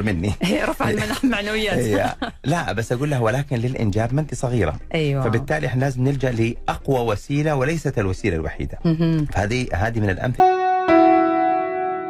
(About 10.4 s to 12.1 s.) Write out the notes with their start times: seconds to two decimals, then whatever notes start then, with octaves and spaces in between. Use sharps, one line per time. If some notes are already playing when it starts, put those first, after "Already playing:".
Already playing: F#4
10.88 E4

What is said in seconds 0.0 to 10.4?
مني. هي رفع المعنويات هي لا بس أقول لها ولكن للإنجاب ما انت صغيرة. أيوه. فبالتالي إحنا لازم نلجأ لأقوى وسيلة وليست الوسيلة الوحيدة. فهذه هذه من الأمثلة